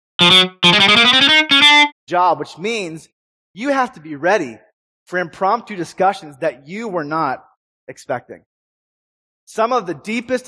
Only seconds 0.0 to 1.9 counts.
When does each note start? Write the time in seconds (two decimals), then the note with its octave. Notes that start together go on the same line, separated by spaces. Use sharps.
0.21 F3
0.31 F#3
0.64 F3
0.73 G#3
0.80 G3
0.88 G#3
0.96 A#3
1.05 B3
1.13 C4
1.21 C#4
1.29 D#4
1.51 C#4
1.62 D4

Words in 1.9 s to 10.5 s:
job, which means you have to be ready for impromptu discussions that you were not expecting. Some of the deepest